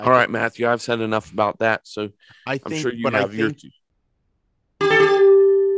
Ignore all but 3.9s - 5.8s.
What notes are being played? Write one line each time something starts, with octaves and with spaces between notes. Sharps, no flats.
G4
A4
G4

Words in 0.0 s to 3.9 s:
All right, Matthew, I've said enough about that. So I think, am sure you have your.